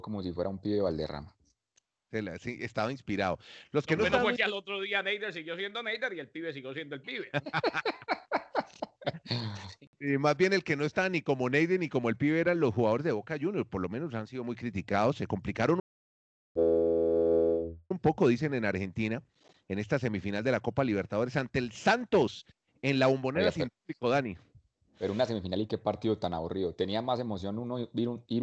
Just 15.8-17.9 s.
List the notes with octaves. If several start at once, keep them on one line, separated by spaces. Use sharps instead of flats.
E2